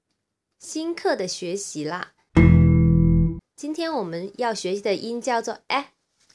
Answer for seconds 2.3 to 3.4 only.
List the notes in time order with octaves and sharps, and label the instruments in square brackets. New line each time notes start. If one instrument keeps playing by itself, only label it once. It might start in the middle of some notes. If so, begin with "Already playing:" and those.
[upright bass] E1 [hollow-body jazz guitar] E3